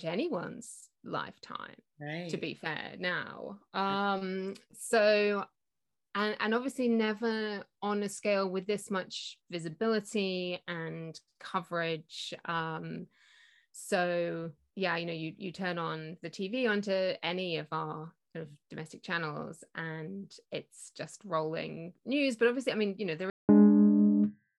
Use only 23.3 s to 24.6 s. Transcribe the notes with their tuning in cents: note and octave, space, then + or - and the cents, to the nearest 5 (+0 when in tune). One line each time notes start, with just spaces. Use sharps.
G#3 +0 D4 -5